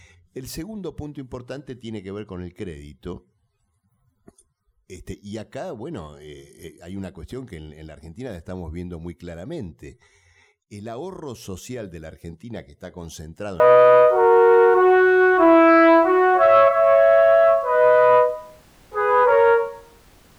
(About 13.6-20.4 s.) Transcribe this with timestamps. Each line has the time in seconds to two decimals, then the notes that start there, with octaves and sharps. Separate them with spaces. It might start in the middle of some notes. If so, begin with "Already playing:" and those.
Already playing: B4 D#5
14.12 F#4 A#4
14.75 F#4
15.40 E4
16.04 F#4
16.36 C#5 E5
16.69 C#5 E5
17.65 B4 D#5
18.93 G#4 B4
19.25 A#4 C#5